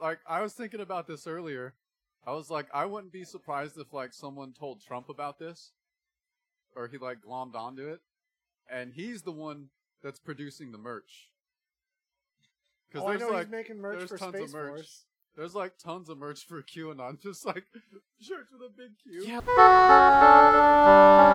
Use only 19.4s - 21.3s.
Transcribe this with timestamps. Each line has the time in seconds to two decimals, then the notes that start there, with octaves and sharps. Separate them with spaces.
19.48 B4
19.57 F#4 A4
19.89 C#4 A4
20.21 D4 A4
20.53 D4
20.85 G3
21.17 C#4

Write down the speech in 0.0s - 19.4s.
Like I was thinking about this earlier. I was like, I wouldn't be surprised if like someone told Trump about this, or he like glommed onto it, and he's the one that's producing the merch. Because Oh, I know like he's making merch for tons Space of merch. Force. There's like tons of merch for QAnon, just like shirts with a big Q. Yeah,